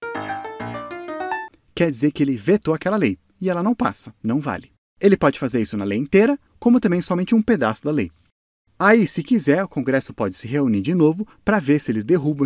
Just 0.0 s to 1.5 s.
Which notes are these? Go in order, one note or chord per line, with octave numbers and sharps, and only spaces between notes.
A#4
G#1
G5
A4
A#1
D5
F4
D#4
F#4
A5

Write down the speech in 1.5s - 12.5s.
quer dizer que ele vetou aquela lei e ela não passa, não vale. Ele pode fazer isso na lei inteira, como também somente um pedaço da lei. Aí, se quiser, o Congresso pode se reunir de novo para ver se eles derrubam